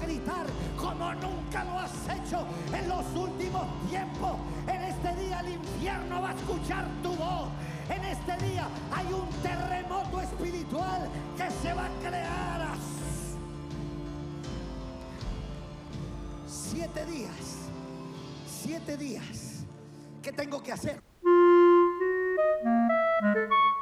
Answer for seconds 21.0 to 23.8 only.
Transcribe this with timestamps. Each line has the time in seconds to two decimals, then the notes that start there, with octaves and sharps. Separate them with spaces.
21.25 F4
22.00 F#4
22.38 D#5
22.63 A#3
22.89 E5
23.22 G#3
23.35 A4
23.51 C#6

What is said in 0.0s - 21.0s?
gritar como nunca lo has hecho en los últimos tiempos. En este día el infierno va a escuchar tu voz. En este día hay un terremoto espiritual que se va a crear. Siete días. Siete días. ¿Qué tengo que hacer?